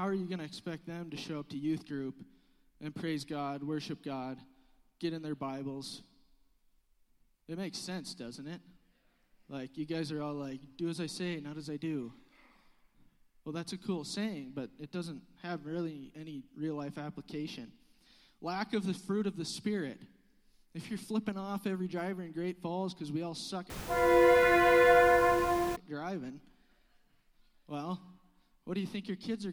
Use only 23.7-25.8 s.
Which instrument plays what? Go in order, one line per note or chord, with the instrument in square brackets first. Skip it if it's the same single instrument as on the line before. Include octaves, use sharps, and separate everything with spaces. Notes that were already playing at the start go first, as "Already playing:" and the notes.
[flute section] F4 [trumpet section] B4